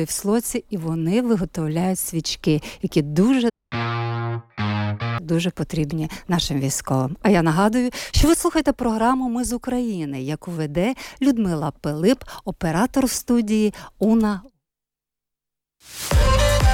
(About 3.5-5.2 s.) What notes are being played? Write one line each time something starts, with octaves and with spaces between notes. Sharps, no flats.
A#2
G#2
A#2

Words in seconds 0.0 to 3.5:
в Слоці, і вони виготовляють свічки, які дуже